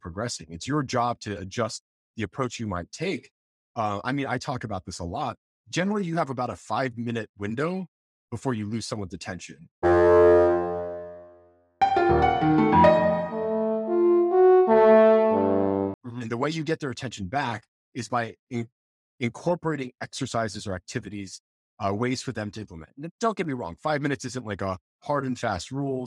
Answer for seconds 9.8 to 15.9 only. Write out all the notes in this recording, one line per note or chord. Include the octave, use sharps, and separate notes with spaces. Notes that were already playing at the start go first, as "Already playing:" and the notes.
F2
G5
F4
D#1
F#5
D#3
A3
F2
D#5
A3
F4
F#4
A3
G2